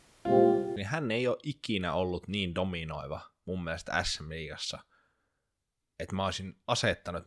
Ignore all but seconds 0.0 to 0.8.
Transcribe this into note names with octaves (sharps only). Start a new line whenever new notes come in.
C2 A#2 G#3 C4 F4 G4